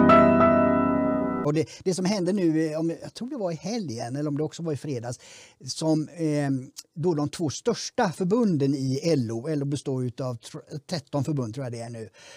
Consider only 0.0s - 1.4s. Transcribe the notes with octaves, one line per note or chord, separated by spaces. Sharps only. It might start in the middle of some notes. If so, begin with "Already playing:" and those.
Already playing: F#2 E3 G3 B3 D#5
E5 E6
E5 E6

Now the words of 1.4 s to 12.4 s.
Och det, det som hände nu, om, jag tror det var i helgen eller om det också var i fredags, som eh, då de två största förbunden i LO, LO består av 13 förbund tror jag det är nu,